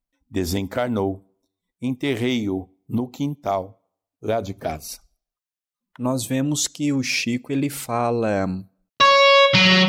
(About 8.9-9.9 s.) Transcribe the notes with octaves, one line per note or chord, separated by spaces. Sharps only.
C#5
F#3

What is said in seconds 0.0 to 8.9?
desencarnou, enterrei-o no quintal lá de casa. Nós vemos que o Chico ele fala,